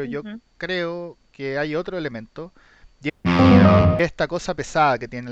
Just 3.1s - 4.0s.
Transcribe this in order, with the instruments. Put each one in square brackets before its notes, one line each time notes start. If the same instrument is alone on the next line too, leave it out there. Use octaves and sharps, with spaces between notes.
[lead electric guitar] F2
[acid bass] G2 [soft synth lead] C4
[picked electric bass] F#3 G3 [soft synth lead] B3
[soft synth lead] D#5
[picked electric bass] E1 F#2 D#3